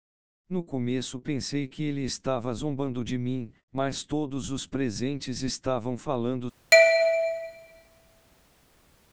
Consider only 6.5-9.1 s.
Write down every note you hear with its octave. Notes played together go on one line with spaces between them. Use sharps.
E5 D7